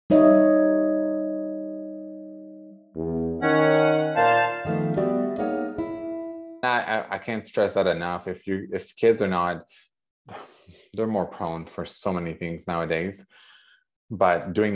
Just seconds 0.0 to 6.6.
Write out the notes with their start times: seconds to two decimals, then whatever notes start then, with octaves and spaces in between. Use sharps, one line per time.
0.10 G3 D#4 C#5 D#5 E5
2.96 E2
3.42 D#3 C#4 F#5
4.16 A#2 C5 F5 A5
4.65 D#3 F3 A3 B3
4.97 G3 B3 F#4 D5 E5
5.38 A#3 D#4 G#4 C#5 F#5
5.78 E4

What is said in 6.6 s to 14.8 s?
I, I, I can't stress that enough. If you if kids are not they're more prone for so many things nowadays. But doing